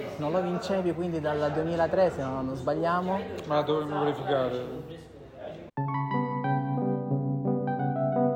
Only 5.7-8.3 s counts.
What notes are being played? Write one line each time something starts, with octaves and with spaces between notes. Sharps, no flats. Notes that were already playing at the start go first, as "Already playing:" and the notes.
C#3 A5
C#6
B5
G3 B3 B5
C#3 G5
G3 B3
C#3
G3 B3
G5
C#3 F#5
E5
G3 B3 F#5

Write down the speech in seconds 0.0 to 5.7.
Non lo vincevi quindi dal 2003 se non sbagliamo. Ma dovremmo verificare.